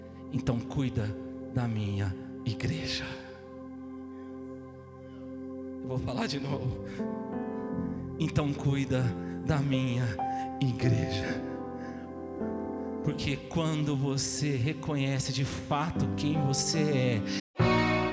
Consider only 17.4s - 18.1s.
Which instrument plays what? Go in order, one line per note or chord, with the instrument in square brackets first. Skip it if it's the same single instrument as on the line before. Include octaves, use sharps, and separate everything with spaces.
[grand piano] A#1 [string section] D#4 F#4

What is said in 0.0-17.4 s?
então cuida da minha igreja. Eu vou falar de novo. Então cuida da minha igreja. Porque quando você reconhece de fato quem você é,